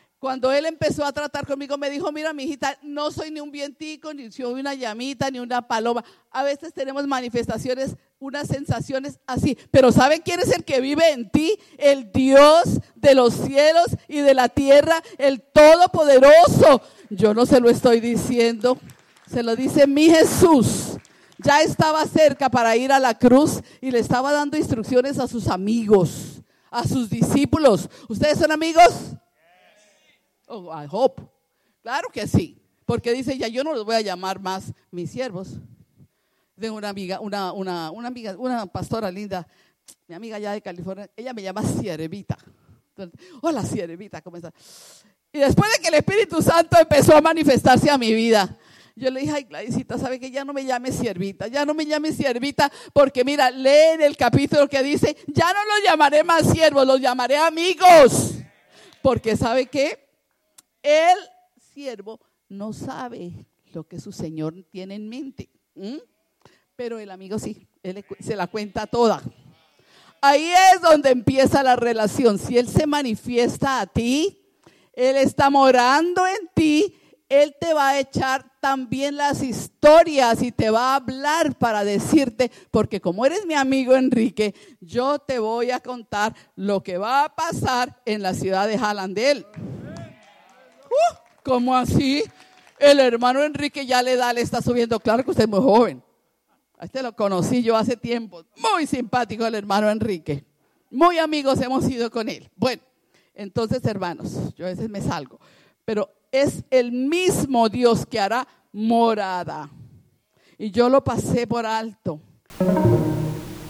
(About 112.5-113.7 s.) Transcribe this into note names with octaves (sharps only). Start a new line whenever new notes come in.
F#3
G#3
D#4
A#2
D#3